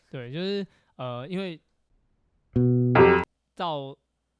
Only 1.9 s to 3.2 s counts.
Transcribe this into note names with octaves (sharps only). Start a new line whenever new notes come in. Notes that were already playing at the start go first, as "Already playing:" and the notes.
B2
F2 F#3 G4